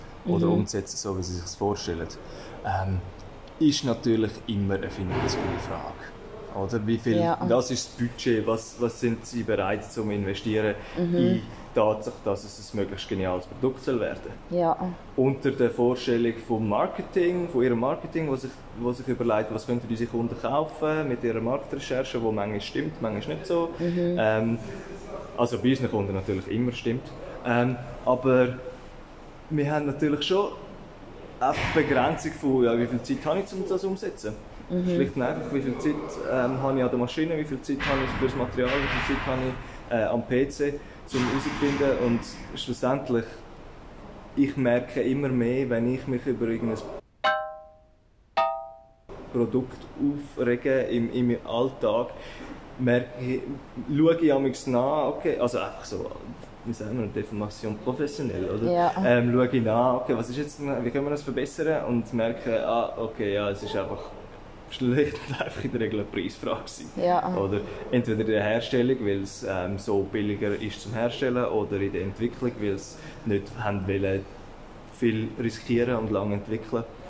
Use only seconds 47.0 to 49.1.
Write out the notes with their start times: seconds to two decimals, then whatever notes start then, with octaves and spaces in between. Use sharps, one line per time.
47.24 D#5 G5 C6 E6 G6
48.37 E5 G5 A#5 D#6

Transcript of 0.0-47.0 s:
oder mhm. umzusetzen, so wie sie sich das vorstellen. Ähm, ist natürlich immer eine finanzielle Frage. Oder wie viel, ja. was ist das Budget, was, was sind sie bereit zu investieren mhm. in Tatsache, dass es ein möglichst geniales Produkt soll werden ja. Unter der Vorstellung vom Marketing, von ihrem Marketing, wo sich, wo sich überlegt, was könnten unsere Kunden kaufen, mit ihrer Marktrecherche, wo manchmal stimmt, manchmal nicht so. Mhm. Ähm, also bei unseren Kunden natürlich immer stimmt. Ähm, aber wir haben natürlich schon eine Begrenzung von, ja, wie viel Zeit habe ich, um das umzusetzen. Mhm. Schlicht und einfach, wie viel Zeit ähm, habe ich an der Maschine, wie viel Zeit habe ich für das Material, wie viel Zeit habe ich äh, am PC, um herauszufinden. Und schlussendlich, ich merke immer mehr, wenn ich mich über irgendein